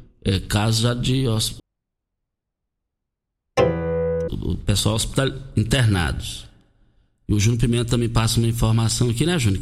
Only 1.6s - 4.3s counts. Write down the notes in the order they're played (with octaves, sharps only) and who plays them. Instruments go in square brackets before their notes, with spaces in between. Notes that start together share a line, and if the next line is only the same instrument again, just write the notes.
[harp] E2 B4 D7 [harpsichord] C3 F3 C4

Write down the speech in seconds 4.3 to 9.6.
pessoal hospital internados. E o Júnior Pimenta também passa uma informação aqui, né, Júnior?